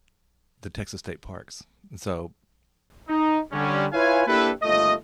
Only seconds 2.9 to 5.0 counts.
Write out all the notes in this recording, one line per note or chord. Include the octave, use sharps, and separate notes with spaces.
D#4
D3 G3 C#4
E4 F4 B4 C#5 F5 G#5
A#3 D4 E4 G4 A4 B4
G1 D#2 A3 F4 D#5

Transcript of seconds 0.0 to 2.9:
the Texas State Parks. And so